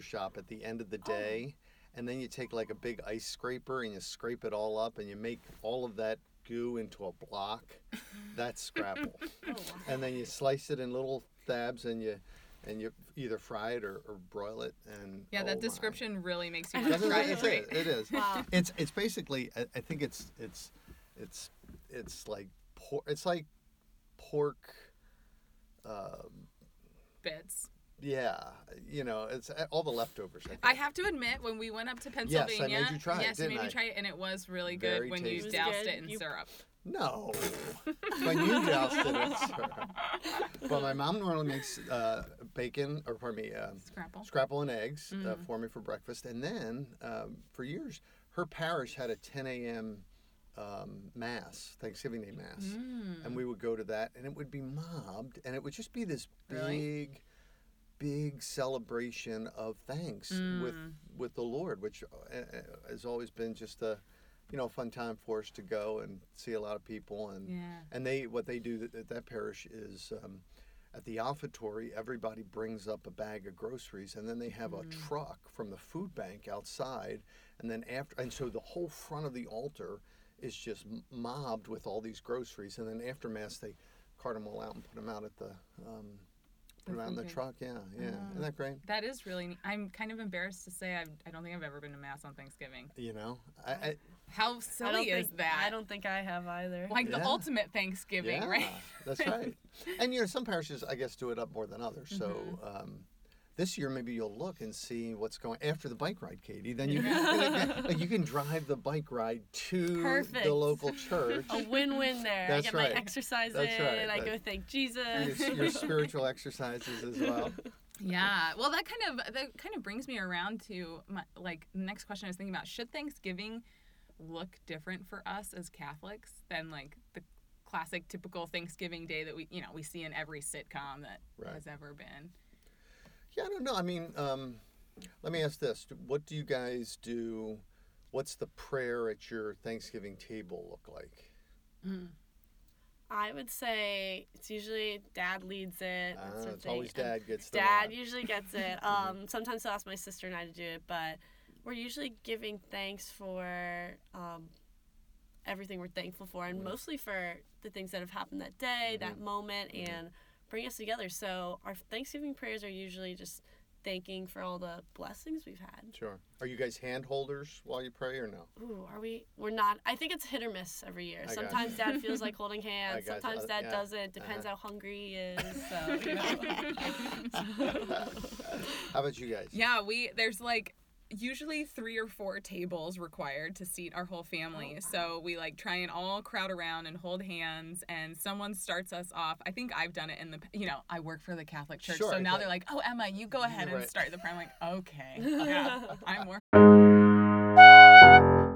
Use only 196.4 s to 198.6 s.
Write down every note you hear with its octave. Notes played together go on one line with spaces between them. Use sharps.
G#2 G#3
F#5
F1